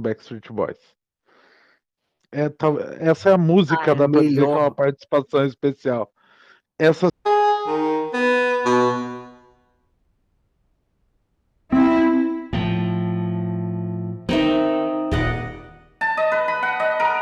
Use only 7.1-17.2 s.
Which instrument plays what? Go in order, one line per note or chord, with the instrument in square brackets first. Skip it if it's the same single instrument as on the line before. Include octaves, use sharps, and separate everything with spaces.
[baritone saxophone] G#4
D#3
B3
B2
[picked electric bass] C4 [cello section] E4
[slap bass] A2 F3
[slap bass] D#3 [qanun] C4 D#4 E5
[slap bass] D#1 [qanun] D5 D#5 F#5
[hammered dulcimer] A5
D#5
B4
B5
F#5
D#5
A#4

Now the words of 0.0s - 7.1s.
Backstreet Boys. É, tal- essa é a música, Ah, dá pra dizer que é melhor. uma participação especial. Essa